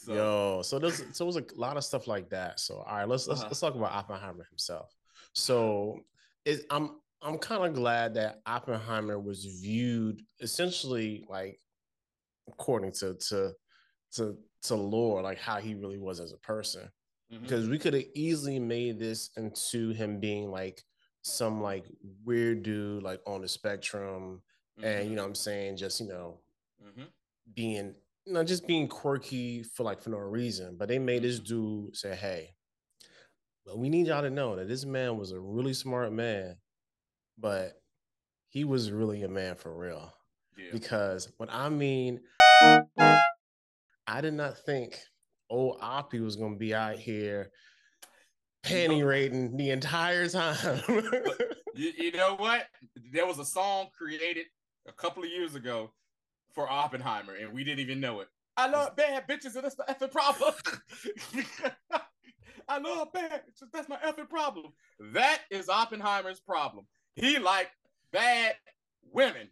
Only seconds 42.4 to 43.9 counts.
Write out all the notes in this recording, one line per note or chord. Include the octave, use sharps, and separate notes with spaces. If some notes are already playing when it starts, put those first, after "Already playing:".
Already playing: D#5 F#5
D#3 A#3 D#4
D#3 G#3 B3 D#4 F5 G#5